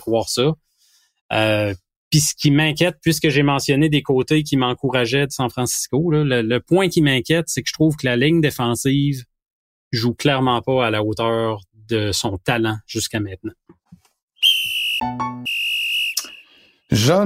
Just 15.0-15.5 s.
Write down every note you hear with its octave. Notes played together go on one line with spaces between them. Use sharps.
B2 F#5 A5
A5 C#6